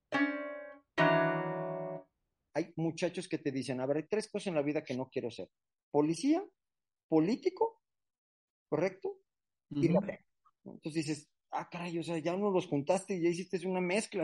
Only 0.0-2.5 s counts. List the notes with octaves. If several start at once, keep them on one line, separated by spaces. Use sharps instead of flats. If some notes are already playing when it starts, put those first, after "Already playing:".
C#4 C5 D5
D#3 E3 F#3 C#4 D4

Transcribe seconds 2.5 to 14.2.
hay muchachos que te dicen, a ver, hay tres cosas en la vida que no quiero ser. Policía, político, ¿correcto? Y la Entonces dices, ah, caray, o sea, ya no los juntaste y ya hiciste una mezcla